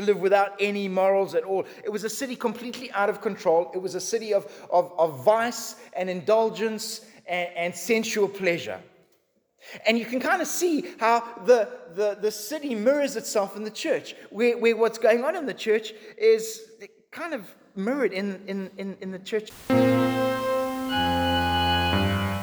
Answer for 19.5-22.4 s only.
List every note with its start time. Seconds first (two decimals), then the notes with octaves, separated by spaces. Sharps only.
19.70 A#2 A#3 C4
19.99 C5
20.89 F2 G#5 F#6
21.93 G2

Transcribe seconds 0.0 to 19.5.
live without any morals at all. It was a city completely out of control. It was a city of, of, of vice and indulgence and, and sensual pleasure. And you can kind of see how the, the, the city mirrors itself in the church, where, where what's going on in the church is kind of mirrored in, in, in, in, the church